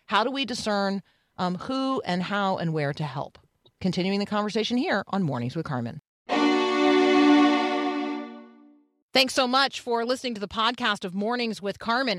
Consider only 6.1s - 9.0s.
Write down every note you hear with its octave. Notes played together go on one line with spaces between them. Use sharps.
A#3 D4 F#4